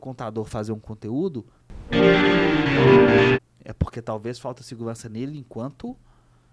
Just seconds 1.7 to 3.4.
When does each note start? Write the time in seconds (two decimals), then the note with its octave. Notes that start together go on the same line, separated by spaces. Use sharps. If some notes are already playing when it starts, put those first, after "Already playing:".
1.93 F3 A#3 D4 G4
2.03 F3
2.13 F#3
2.24 F3
2.35 E3
2.45 D#3
2.55 D3
2.66 C#3
2.76 C3 E3 G3 A#3 D4 F4
2.87 B2
3.08 A2
3.18 B2